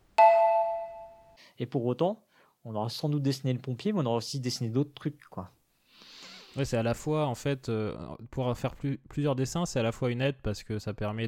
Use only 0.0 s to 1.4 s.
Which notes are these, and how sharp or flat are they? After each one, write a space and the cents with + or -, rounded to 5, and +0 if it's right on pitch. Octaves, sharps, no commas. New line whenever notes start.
E5 +35 A5 -10